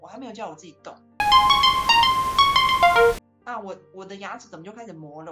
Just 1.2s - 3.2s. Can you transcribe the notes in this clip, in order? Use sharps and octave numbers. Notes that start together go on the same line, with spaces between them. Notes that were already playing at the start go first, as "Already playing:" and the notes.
Already playing: G#5
C6
C#6
C6
A#5
C6
C#6
C6
C6
F5
A#4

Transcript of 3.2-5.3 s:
啊，我我的牙齿怎么就开始磨了？